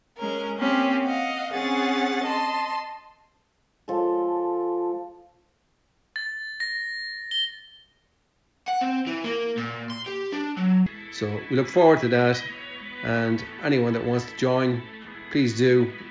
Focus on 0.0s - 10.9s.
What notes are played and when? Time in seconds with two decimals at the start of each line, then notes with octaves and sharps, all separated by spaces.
0.17 G#3 C#4 A#4
0.58 A#3 C4 C#4 G4
1.04 D#5 F5 F#5
1.53 C4 C#4 G#4 F#5 A6
2.24 D#5 A5 C6
3.88 F3 G#3 A4
6.16 A6
6.60 A#6
7.31 G7
8.68 F#5
8.82 C4
9.07 E3
9.24 A#3
9.57 A#2
9.90 C6
10.06 G4
10.32 D4
10.57 F#3